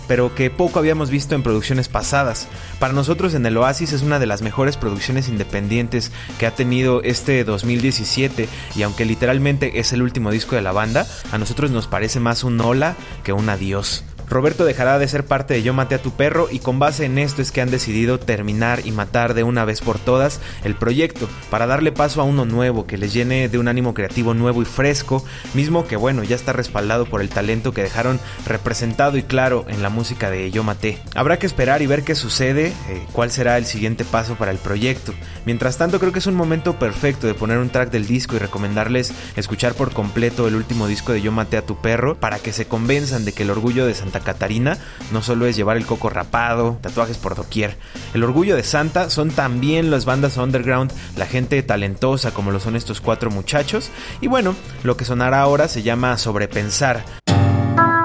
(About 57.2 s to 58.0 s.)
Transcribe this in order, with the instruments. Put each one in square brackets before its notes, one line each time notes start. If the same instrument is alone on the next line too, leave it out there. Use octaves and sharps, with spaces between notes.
[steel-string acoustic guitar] G2 A#2 C#3
[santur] E4